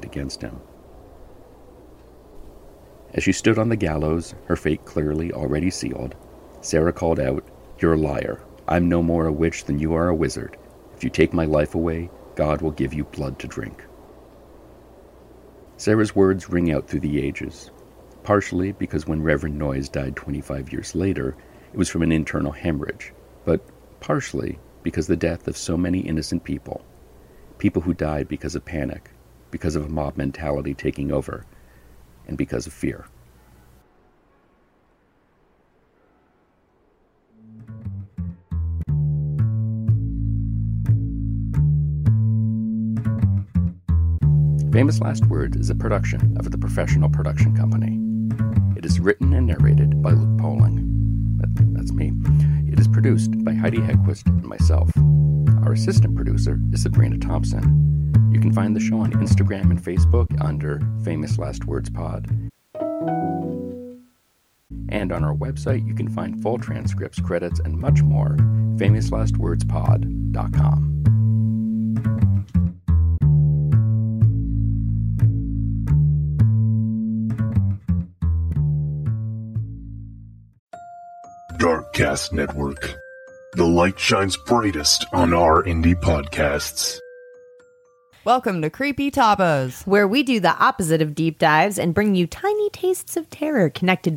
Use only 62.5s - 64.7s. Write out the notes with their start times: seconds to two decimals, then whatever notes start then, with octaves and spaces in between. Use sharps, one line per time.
62.75 D#5
62.80 D#4 E5
63.01 E3
63.07 F#5
63.21 F#2
63.42 B3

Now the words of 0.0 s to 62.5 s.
against him. As she stood on the gallows, her fate clearly already sealed, Sarah called out, You're a liar. I'm no more a witch than you are a wizard. If you take my life away, God will give you blood to drink. Sarah's words ring out through the ages, partially because when Reverend Noyes died 25 years later, it was from an internal hemorrhage, but partially because the death of so many innocent people, people who died because of panic, because of a mob mentality taking over, and because of fear. Famous Last Words is a production of the Professional Production Company. It is written and narrated by Luke Poling. That, that's me. It is produced by Heidi Hegquist and myself. Our assistant producer is Sabrina Thompson. You can find the show on Instagram and Facebook under Famous Last Words Pod.